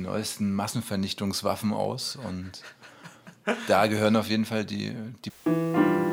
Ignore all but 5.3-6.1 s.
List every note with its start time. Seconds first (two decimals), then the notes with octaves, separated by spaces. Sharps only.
5.46 E3
5.74 G3 D4 F4